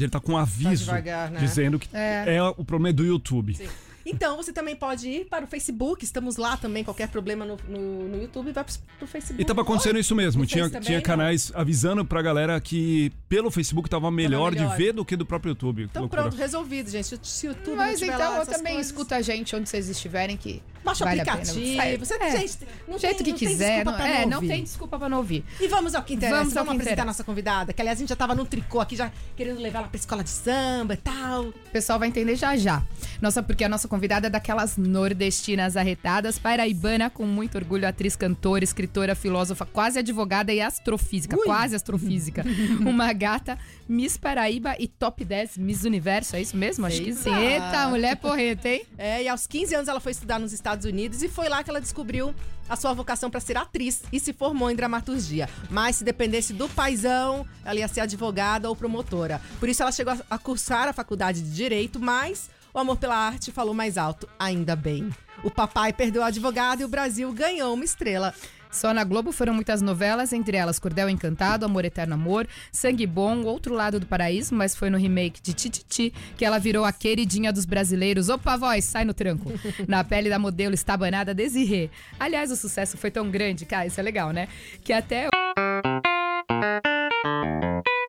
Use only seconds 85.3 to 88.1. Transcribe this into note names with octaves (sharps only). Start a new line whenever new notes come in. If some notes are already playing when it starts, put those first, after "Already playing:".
F#4
G3
C3
F4
A#2
G#3
D4
A#4
D3
D#2
F2
B4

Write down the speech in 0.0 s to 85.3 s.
ele tá com um aviso devagar, né? dizendo que É. é. o problema é do YouTube. Sim. Então, você também pode ir para o Facebook, estamos lá também. Qualquer problema no, no, no YouTube, vai pro, pro Facebook. E tava acontecendo isso mesmo. Tinha, também, tinha não? canais avisando pra galera que pelo Facebook tava melhor, melhor. de ver do que do próprio YouTube. Então loucura. pronto, resolvido, gente. Se- o YouTube não Mas tiver então lá eu essas também coisas, escuta a gente onde vocês estiverem que. Baixa o vale a pena. aplicativo. Você, É. gente, não Do jeito tem, que não quiser. desculpa Não, é, não não ouvir. tem desculpa pra não ouvir. E vamos ao que interessa. Vamos Vamos, apresentar interessa. a nossa convidada, que aliás a gente já tava no tricô aqui, já querendo levar ela pra escola de samba e tal. O pessoal vai entender já já. Nossa, porque a nossa convidada daquelas nordestinas arretadas, paraibana, com muito orgulho, atriz, cantora, escritora, filósofa, quase advogada e astrofísica, Ui. quase astrofísica. Uma gata, Miss Paraíba e top 10 Miss Universo, é isso mesmo? Acho que sim. Eita, mulher porreta, hein? É, e aos 15 anos ela foi estudar nos Estados Unidos e foi lá que ela descobriu a sua vocação para ser atriz e se formou em dramaturgia. Mas se dependesse do paizão, ela ia ser advogada ou promotora. Por isso ela chegou a cursar a faculdade de direito, mas o amor pela arte falou mais alto, ainda bem. O papai perdeu a advogada e o Brasil ganhou uma estrela. Só na Globo foram muitas novelas, entre elas Cordel Encantado, Amor Eterno Amor, Sangue Bom, Outro Lado do Paraíso, mas foi no remake de Tititi que ela virou a queridinha dos brasileiros. Opa, voz, sai no tranco. Na pele da modelo estabanada Desirê. Aliás, o sucesso foi tão grande, cara, isso é legal, né? Que até